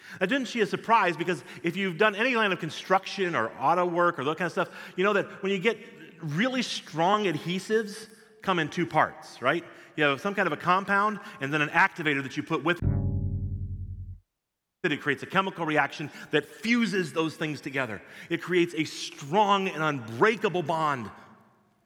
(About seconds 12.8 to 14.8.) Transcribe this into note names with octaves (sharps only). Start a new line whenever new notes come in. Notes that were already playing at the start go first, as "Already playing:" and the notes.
F1 G2 C#3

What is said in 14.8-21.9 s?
it. It creates a chemical reaction that fuses those things together. It creates a strong and unbreakable bond